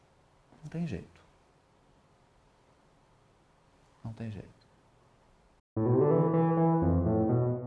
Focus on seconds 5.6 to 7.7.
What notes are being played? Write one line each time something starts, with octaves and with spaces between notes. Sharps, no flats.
A2
B2
C3
D3
E3
E3
E3
F2
A2
B2